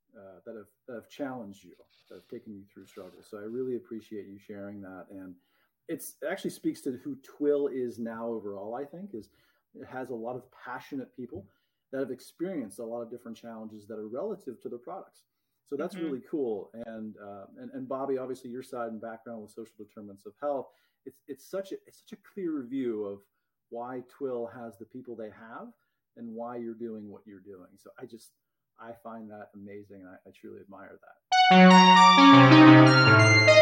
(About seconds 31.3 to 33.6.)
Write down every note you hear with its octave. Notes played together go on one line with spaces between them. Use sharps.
F#5
F#3
A#5
D6
C#4
C3
D#4
C3
F6
A2
C7
D#5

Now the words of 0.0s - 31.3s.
uh, that have that have challenged you that have taken you through struggles so i really appreciate you sharing that and it's it actually speaks to who twill is now overall i think is it has a lot of passionate people that have experienced a lot of different challenges that are relative to their products so that's mm-hmm. really cool. And, uh, and and Bobby, obviously your side and background with social determinants of health, it's it's such a it's such a clear view of why Twill has the people they have and why you're doing what you're doing. So I just I find that amazing, and I, I truly admire that.